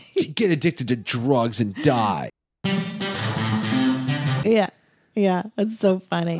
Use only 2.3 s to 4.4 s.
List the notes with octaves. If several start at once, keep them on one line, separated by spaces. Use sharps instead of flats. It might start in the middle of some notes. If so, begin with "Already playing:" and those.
G3
G3
G2
A2
A2
A2
C3
D3
C3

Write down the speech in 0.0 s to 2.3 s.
Get addicted to drugs and die.